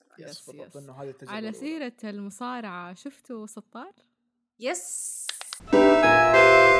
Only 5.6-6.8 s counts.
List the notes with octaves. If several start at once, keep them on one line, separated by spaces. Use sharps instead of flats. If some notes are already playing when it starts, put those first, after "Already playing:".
D4 D#4 G4 B4 E5
A#2 F4 A#4 G#5 E6
G4 B4 C5 F5